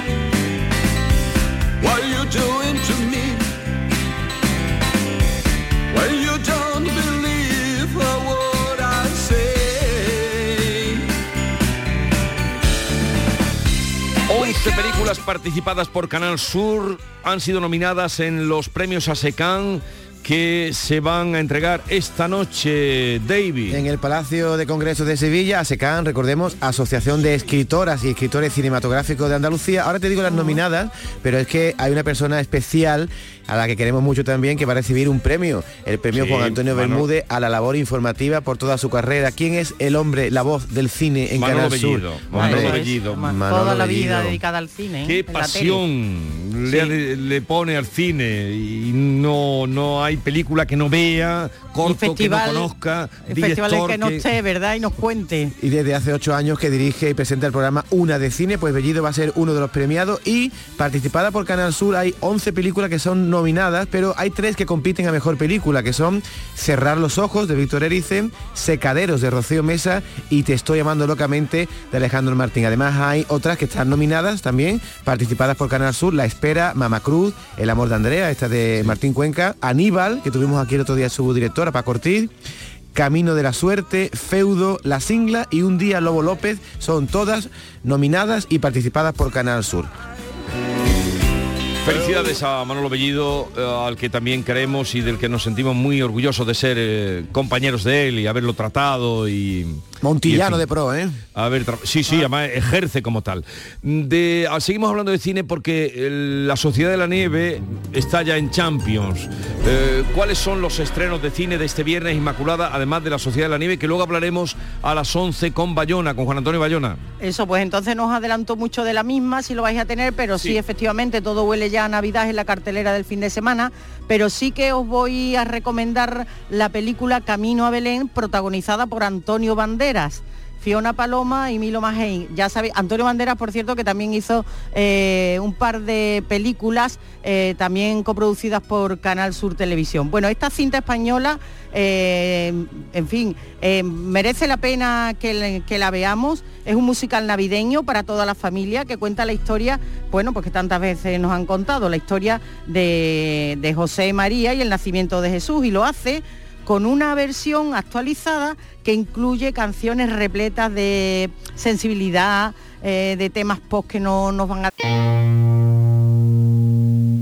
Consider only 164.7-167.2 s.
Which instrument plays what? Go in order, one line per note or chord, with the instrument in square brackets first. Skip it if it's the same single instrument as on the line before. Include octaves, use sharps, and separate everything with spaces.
[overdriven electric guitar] A#2 A#4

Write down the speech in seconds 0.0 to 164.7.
Doing to me? When you don't believe a word I say. 11 películas participadas por Canal Sur han sido nominadas en los premios ASECAN que se van a entregar esta noche, David. En el Palacio de Congresos de Sevilla, ASECAN, recordemos, Asociación de Escritoras y Escritores Cinematográficos de Andalucía. Ahora te digo las nominadas, pero es que hay una persona especial a la que queremos mucho también que va a recibir un premio, el premio Sí, Juan Antonio Manolo. Bermúdez a la labor informativa por toda su carrera. ¿Quién es el hombre, la voz del cine en Manolo Canal Sur? Bellido, Manolo Hombre, Bellido. Manolo Toda la vida Bellido. dedicada al cine. ¿eh? Qué pasión le, le pone al cine y no, no hay película que no vea, corto festival- que no conozca, El festival en director que no esté, ¿verdad? Y nos cuente. Y desde hace ocho años que dirige y presenta el programa Una de Cine, pues Bellido va a ser uno de los premiados y participada por Canal Sur hay 11 películas que son nominadas, pero hay tres que compiten a Mejor Película, que son Cerrar los Ojos de Víctor Ericen, Secaderos de Rocío Mesa y Te Estoy Llamando Locamente de Alejandro Martín. Además hay otras que están nominadas también, participadas por Canal Sur, La Espera, Mama Cruz, El Amor de Andrea, esta de Martín Cuenca, Aníbal, que tuvimos aquí el otro día su directora, Paco Ortiz, Camino de la Suerte, Feudo, La Singla y Un Día Lobo López son todas nominadas y participadas por Canal Sur. Felicidades a Manolo Bellido, eh, al que también queremos y del que nos sentimos muy orgullosos de ser eh, compañeros de él y haberlo tratado y Montillano de pro, ¿eh? A ver, sí, sí, además ejerce como tal. De, ah, seguimos hablando de cine porque el- la Sociedad de la Nieve está ya en Champions. Eh, ¿Cuáles son los estrenos de cine de este viernes Inmaculada, además de la Sociedad de la Nieve, que luego hablaremos a las 11 con Bayona, con Juan Antonio Bayona? Eso, pues entonces no os adelanto mucho de la misma, si lo vais a tener, pero sí, efectivamente, todo huele ya a Navidad en la cartelera del fin de semana, pero sí que os voy a recomendar la película Camino a Belén, protagonizada por Antonio Banderas. Fiona Paloma y Milo Majei. Ya sabéis, Antonio Banderas, por cierto, que también hizo eh, un par de películas, eh, también coproducidas por Canal Sur Televisión. Bueno, esta cinta española, eh, en fin, merece la pena que, la veamos. Es un musical navideño para toda la familia que cuenta la historia, bueno, pues que tantas veces nos han contado, la historia de, José María y el nacimiento de Jesús, y lo hace con una versión actualizada que incluye canciones repletas de sensibilidad, eh, de temas post que no nos van a